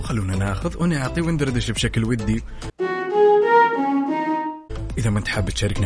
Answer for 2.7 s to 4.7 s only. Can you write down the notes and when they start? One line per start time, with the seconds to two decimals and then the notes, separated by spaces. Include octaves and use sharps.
2.79 F#4
3.12 G#4
3.43 A#4
3.76 C#4
4.08 D#4